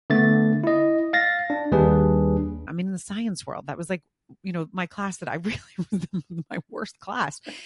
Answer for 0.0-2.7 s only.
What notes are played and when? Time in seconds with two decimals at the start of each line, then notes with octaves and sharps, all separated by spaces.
0.10 D3 A3 B3 A6
0.64 E4 D#5
1.13 F5 A6 A#6
1.50 D4
1.72 D#2 G3 D4 G#4 B4